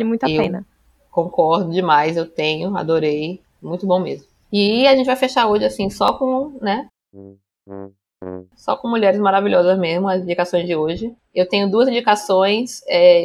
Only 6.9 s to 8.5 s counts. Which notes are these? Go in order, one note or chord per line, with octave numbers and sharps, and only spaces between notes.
G2
G2
F#2